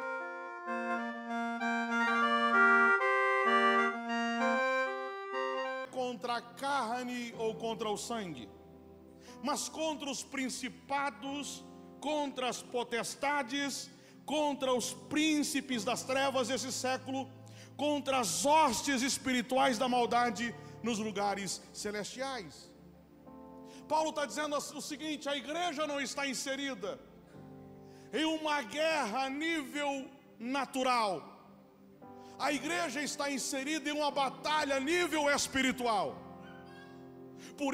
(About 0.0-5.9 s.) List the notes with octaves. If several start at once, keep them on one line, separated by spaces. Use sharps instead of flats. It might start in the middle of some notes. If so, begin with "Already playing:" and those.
Already playing: C4 A#4
F4
A#3 C5
F5
D5
A#3
F5
A#3 G5
F5
A#5
A#3 G5
F5
D5
G4 A#4
G4 C5
A#3 D5
F5
A#3
A#5
C4 G5
G4
C4 A#5
A#5
G5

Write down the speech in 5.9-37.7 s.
contra a carne ou contra o sangue, mas contra os principados, contra as potestades, contra os príncipes das trevas desse século, contra as hostes espirituais da maldade nos lugares celestiais. Paulo está dizendo o seguinte: a igreja não está inserida em uma guerra a nível natural. A igreja está inserida em uma batalha a nível espiritual. Por